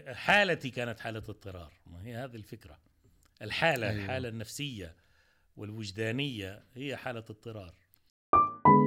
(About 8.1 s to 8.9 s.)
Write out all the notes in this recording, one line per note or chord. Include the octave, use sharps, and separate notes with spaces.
D6
D3 G#3 B3 B5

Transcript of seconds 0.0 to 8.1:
حالتي كانت حالة اضطرار ما هي هذه الفكرة الحالة أيوة. الحالة النفسية والوجدانية هي حالة اضطرار